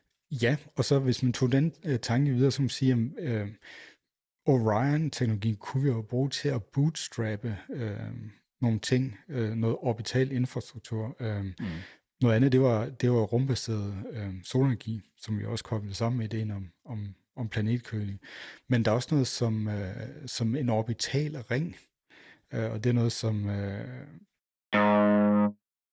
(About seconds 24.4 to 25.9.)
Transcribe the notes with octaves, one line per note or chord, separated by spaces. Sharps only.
G#2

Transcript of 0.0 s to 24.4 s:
Ja, og så hvis man tog den øh, tanke videre, som siger, øh, Orion-teknologien kunne vi jo bruge til at bootstrappe øh, nogle ting, øh, noget orbital infrastruktur. Øh, mm. Noget andet, det var, det var rumbaseret øh, solenergi, som vi også koblede sammen med ideen om, om, om planetkøling. Men der er også noget som, øh, som en orbital ring, øh, og det er noget, som øh,